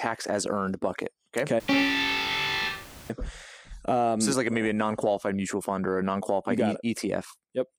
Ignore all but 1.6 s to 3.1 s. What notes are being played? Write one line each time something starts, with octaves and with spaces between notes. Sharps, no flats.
C#4 G4 A4